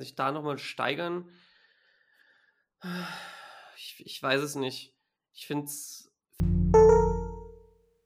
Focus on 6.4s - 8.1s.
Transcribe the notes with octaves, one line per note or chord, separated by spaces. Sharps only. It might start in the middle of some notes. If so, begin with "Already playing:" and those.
Already playing: G1 F2 D3 F3
A4
A#4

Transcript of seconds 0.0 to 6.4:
sich da nochmal steigern, ich, ich weiß es nicht. Ich finde es